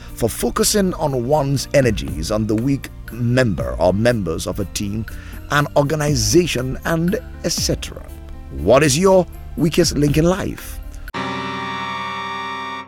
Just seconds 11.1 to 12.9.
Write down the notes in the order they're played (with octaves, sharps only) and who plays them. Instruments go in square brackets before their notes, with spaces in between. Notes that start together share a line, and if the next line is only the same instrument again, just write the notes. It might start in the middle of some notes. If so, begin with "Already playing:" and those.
[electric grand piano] F#2 C3 G3 [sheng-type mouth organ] A#5 C#6 D6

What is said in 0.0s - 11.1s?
for focusing on one's energies on the weak member or members of a team, an organization, and etc. What is your weakest link in life?